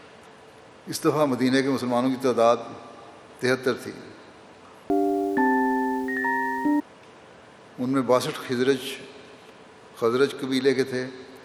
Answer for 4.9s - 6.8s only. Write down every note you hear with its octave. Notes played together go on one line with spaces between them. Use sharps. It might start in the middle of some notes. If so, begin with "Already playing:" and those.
Already playing: D4 G4 F5
C4 G4 A5 A6
A#6
A6
A#5 A#6
D4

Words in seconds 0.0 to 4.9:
اس دفعہ مدینہ کے مسلمانوں کی تعداد تہتر تھی۔